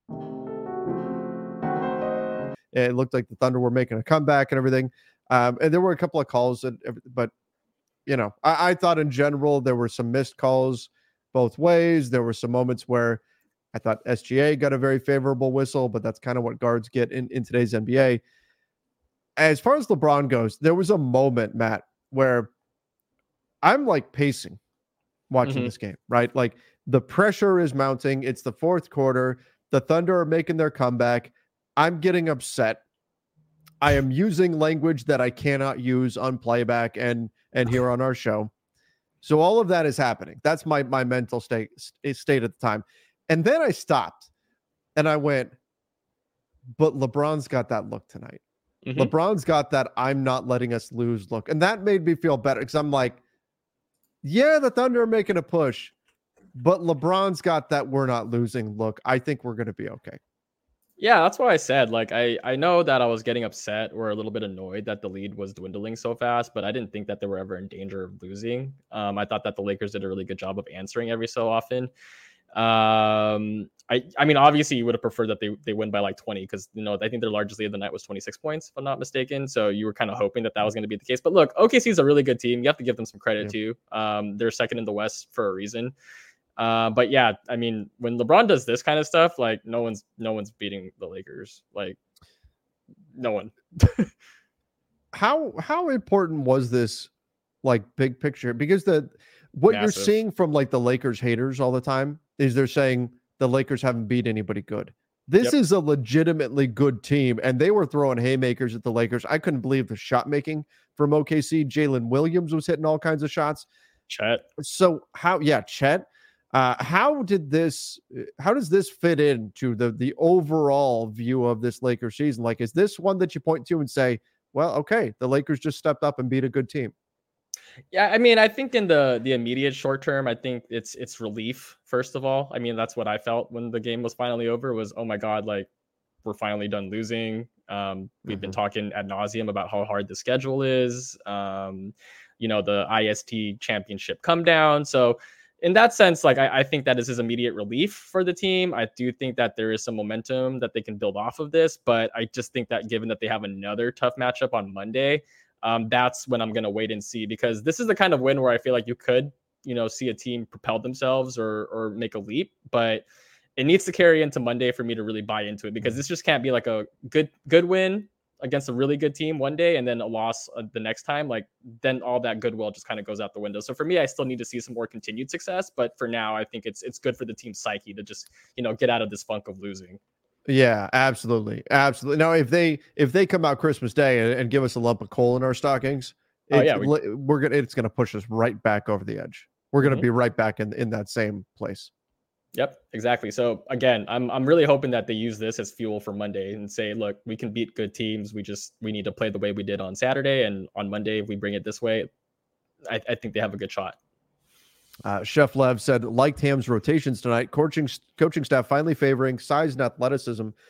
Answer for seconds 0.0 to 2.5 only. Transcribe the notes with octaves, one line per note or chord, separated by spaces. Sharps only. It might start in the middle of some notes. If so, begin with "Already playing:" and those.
C3 D#3 A3
A4
F#4
C#3 F3 A3 C4
D#3 F#3 A3 C4 F#4
C5
D#5
C#3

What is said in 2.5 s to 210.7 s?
it looked like the Thunder were making a comeback and everything. Um, and there were a couple of calls, that, but you know, I, I thought in general there were some missed calls both ways. There were some moments where I thought SGA got a very favorable whistle, but that's kind of what guards get in, in today's NBA. As far as LeBron goes, there was a moment, Matt, where I'm like pacing watching Mhm. this game, right? Like the pressure is mounting. It's the fourth quarter. The Thunder are making their comeback. I'm getting upset. I am using language that I cannot use on playback and and here on our show. So all of that is happening. That's my my mental state state at the time. And then I stopped and I went, but LeBron's got that look tonight. Mhm. LeBron's got that I'm not letting us lose look. And that made me feel better because I'm like, yeah, the Thunder are making a push, but LeBron's got that we're not losing look. I think we're going to be okay. Yeah, that's why I said like I I know that I was getting upset or a little bit annoyed that the lead was dwindling so fast, but I didn't think that they were ever in danger of losing. Um, I thought that the Lakers did a really good job of answering every so often. Um, I I mean obviously you would have preferred that they they win by like 20 because you know I think their largest lead of the night was 26 points if I'm not mistaken. So you were kind of hoping that that was going to be the case. But look, OKC is a really good team. You have to give them some credit too. Um, they're second in the West for a reason. Uh, but yeah, I mean, when LeBron does this kind of stuff, like no one's no one's beating the Lakers. Like no one. how how important was this like big picture because the what Massive. you're seeing from like the Lakers haters all the time is they're saying the Lakers haven't beat anybody good. This Yep. is a legitimately good team, and they were throwing haymakers at the Lakers. I couldn't believe the shot making from OKC. Jalen Williams was hitting all kinds of shots. Chet. So how? Yeah, Chet. Uh, how did this? How does this fit into the the overall view of this Lakers season? Like, is this one that you point to and say, "Well, okay, the Lakers just stepped up and beat a good team"? Yeah, I mean, I think in the the immediate short term, I think it's it's relief. First of all, I mean, that's what I felt when the game was finally over. Was oh my god, like we're finally done losing. Um, we've been talking ad nauseum about how hard the schedule is. Um, you know, the IST championship come down. So in that sense, like I, I think that is immediate relief for the team. I do think that there is some momentum that they can build off of this, but I just think that given that they have another tough matchup on Monday, um, that's when I'm going to wait and see because this is the kind of win where I feel like you could, you know, see a team propel themselves or or make a leap, but it needs to carry into Monday for me to really buy into it because this just can't be like a good good win against a really good team one day and then a loss uh, the next time like then all that goodwill just kind of goes out the window. So for me i still need to see some more continued success but for now i think it's it's good for the team's psyche to just you know get out of this funk of losing Yeah, absolutely, absolutely. Now, if they if they come out Christmas Day and, and give us a lump of coal in our stockings, Oh, it's yeah, we, we're gonna it's gonna push us right back over the edge. We're gonna Mhm. be right back in in that same place. Yep, exactly. So again, I'm I'm really hoping that they use this as fuel for Monday and say, look, we can beat good teams. We just we need to play the way we did on Saturday, and on Monday, if we bring it this way, I, I think they have a good shot. Uh, Chef Lev said, liked Ham's rotations tonight. Coaching coaching staff finally favoring size and athleticism